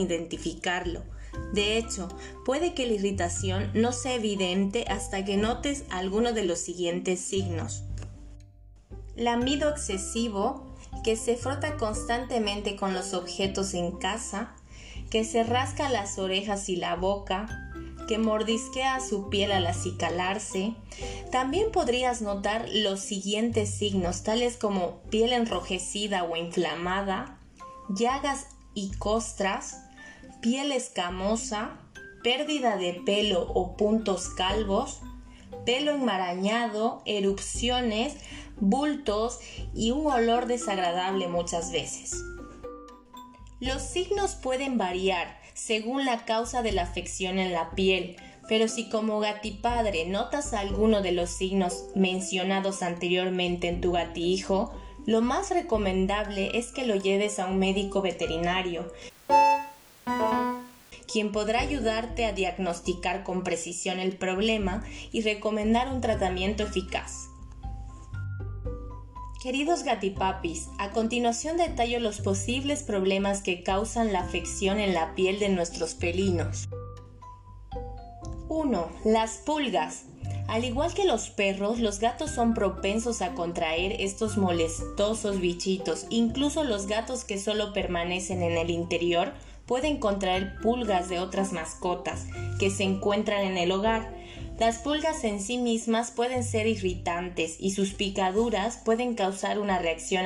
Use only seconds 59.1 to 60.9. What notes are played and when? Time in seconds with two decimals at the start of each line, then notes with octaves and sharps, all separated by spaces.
59.29 C#4 A5
60.07 B3 B5
60.20 A3
60.31 B3